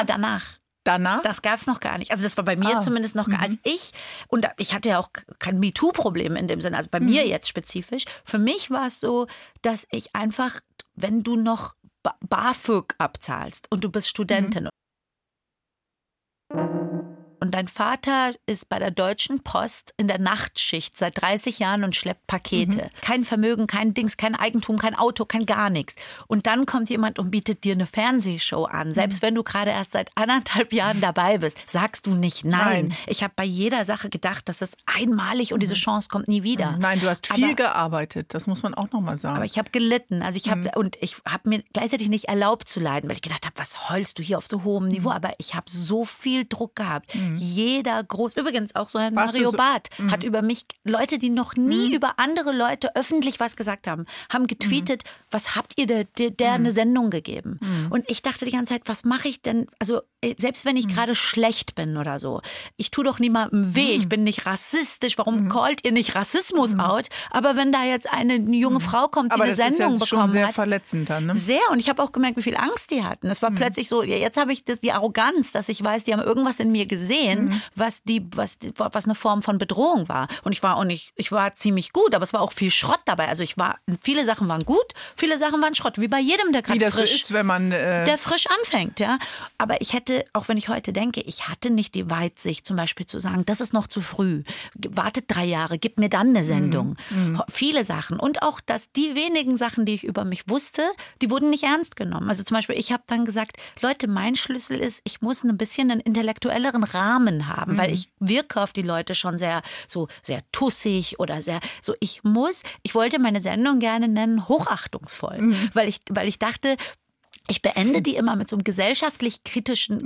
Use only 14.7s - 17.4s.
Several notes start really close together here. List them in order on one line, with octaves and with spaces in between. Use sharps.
D4 E3 D#4 F3